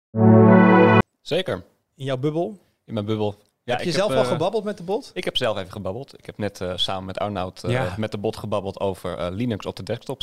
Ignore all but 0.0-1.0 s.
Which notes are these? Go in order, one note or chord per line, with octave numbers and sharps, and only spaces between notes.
A2 F#3 A3
B4